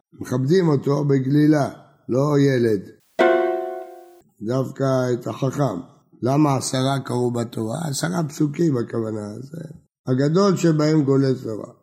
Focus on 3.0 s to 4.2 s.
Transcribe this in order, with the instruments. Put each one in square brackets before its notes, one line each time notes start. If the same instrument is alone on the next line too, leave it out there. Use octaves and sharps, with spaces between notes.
[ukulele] F4 F#4 C5 E5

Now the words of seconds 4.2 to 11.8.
דווקא את החכם. למה עשרה קראו בתורה? עשרה פסוקים הכוונה. זה הגדול שבהם גולל תורה.